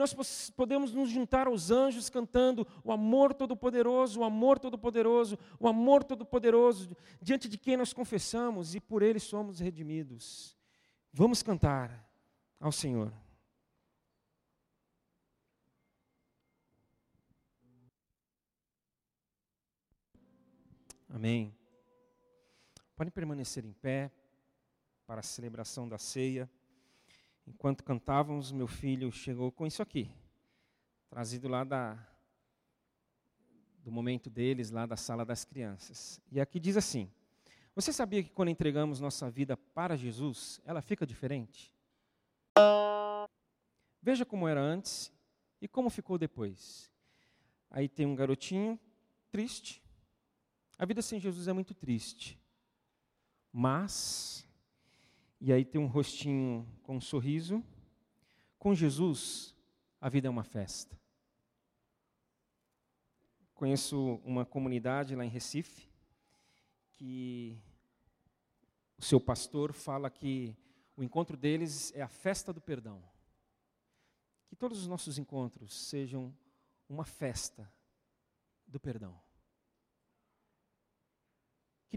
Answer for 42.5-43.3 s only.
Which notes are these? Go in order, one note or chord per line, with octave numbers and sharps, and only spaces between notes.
G#3